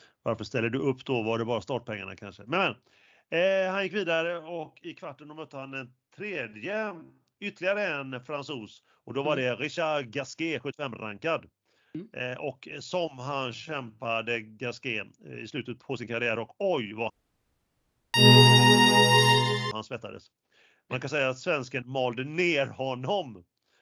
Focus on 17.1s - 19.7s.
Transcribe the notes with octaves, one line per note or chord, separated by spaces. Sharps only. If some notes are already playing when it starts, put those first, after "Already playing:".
B2 G#3 G#4 A#5
C6 A6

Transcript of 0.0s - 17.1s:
varför ställer du upp då? Var det bara startpengarna kanske? Men eh, han gick vidare och i kvarten mötte han en tredje, ytterligare en fransos och då var mm. det Richard Gasquet, 75-rankad. Mm. Eh, och som han kämpade Gasquet eh, i slutet på sin karriär och oj vad